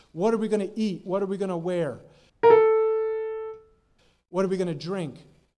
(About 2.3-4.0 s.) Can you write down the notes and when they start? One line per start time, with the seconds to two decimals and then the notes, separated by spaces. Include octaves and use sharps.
2.43 A#4
2.50 A4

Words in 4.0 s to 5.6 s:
What are we going to drink?